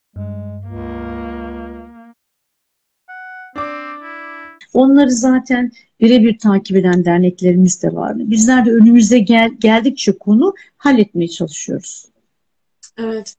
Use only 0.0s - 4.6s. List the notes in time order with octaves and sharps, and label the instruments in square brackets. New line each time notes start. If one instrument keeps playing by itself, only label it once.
[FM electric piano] G2 [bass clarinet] G#3
[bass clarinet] C#2 [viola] A#3
[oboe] F#5
[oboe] C4 [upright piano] D4 D6
[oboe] E4